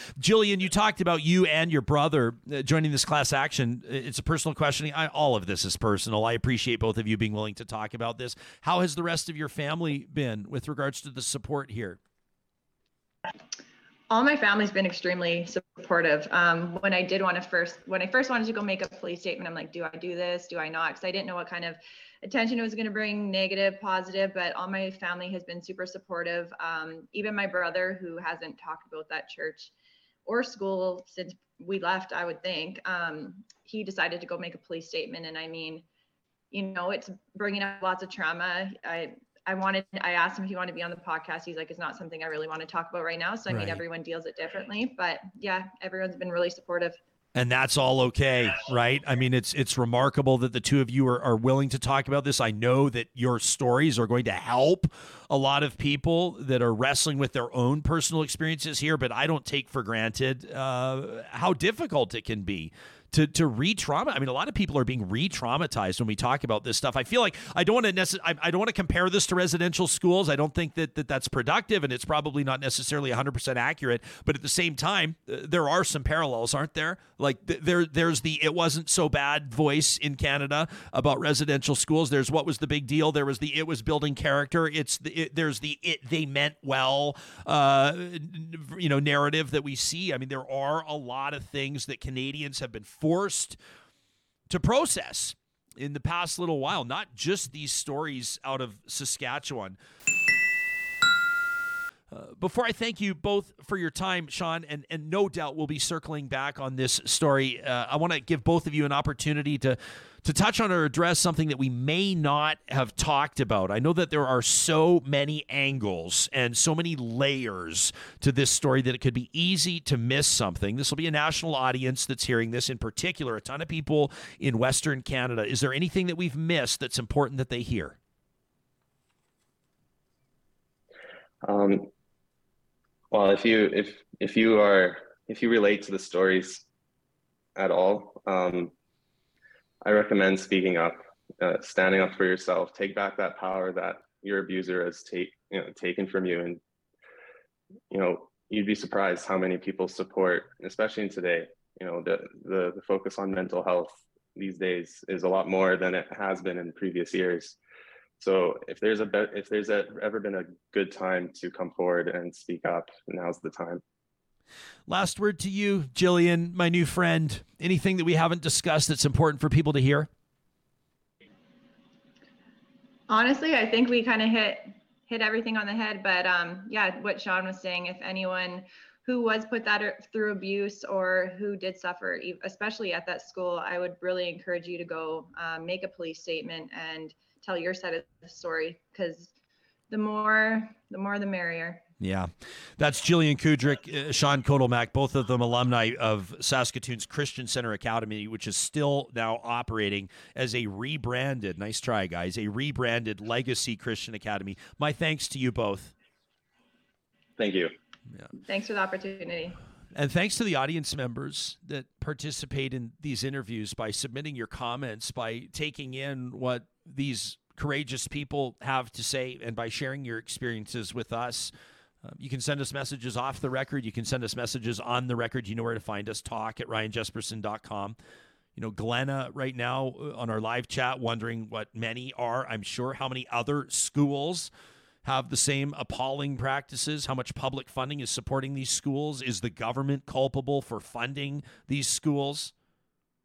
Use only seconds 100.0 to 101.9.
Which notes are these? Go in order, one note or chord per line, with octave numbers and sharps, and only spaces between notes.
E7
B6
F6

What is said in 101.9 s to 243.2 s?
Uh, before I thank you both for your time, Sean, and, and no doubt we'll be circling back on this story, uh, I want to give both of you an opportunity to to touch on or address something that we may not have talked about. I know that there are so many angles and so many layers to this story that it could be easy to miss something. This will be a national audience that's hearing this, in particular, a ton of people in Western Canada. Is there anything that we've missed that's important that they hear? Um, well, if you if if you are if you relate to the stories at all, um, I recommend speaking up, uh, standing up for yourself. Take back that power that your abuser has take you know taken from you, and you know you'd be surprised how many people support, especially in today. You know the the, the focus on mental health these days is a lot more than it has been in previous years. So if there's a be- if there's a, ever been a good time to come forward and speak up, now's the time. Last word to you, Jillian, my new friend. Anything that we haven't discussed that's important for people to hear? Honestly, I think we kind of hit hit everything on the head. But um, yeah, what Sean was saying, if anyone who was put that through abuse or who did suffer, especially at that school, I would really encourage you to go um, make a police statement and tell your side of the story because the more the more the merrier. Yeah, that's Jillian Kudryk, uh, Sean Kotelmach, both of them alumni of Saskatoon's Christian Centre Academy, which is still now operating as a rebranded, nice try, guys, a rebranded Legacy Christian Academy. My thanks to you both. Thank you. Yeah. Thanks for the opportunity. And thanks to the audience members that participate in these interviews by submitting your comments, by taking in what these courageous people have to say, and by sharing your experiences with us. Uh, you can send us messages off the record. You can send us messages on the record. You know where to find us. Talk at ryanjespersen.com. You know, Glenna right now uh, on our live chat wondering what many are, I'm sure, how many other schools have the same appalling practices? How much public funding is supporting these schools? Is the government culpable for funding these schools?